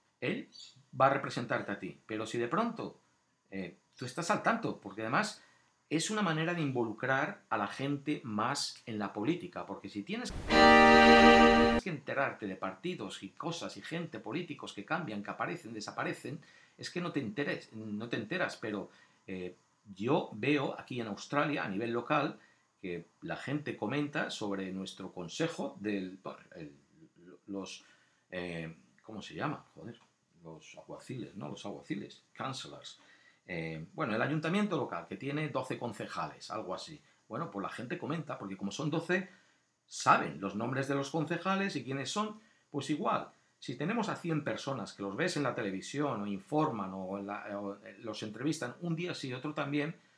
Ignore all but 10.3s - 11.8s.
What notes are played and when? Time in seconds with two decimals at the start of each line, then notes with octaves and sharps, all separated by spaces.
10.49 A#3 D#4 G4 D5